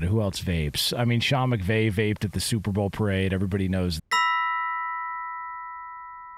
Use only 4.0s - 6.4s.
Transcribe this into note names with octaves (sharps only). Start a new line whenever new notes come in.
B5 E6 A#6 B6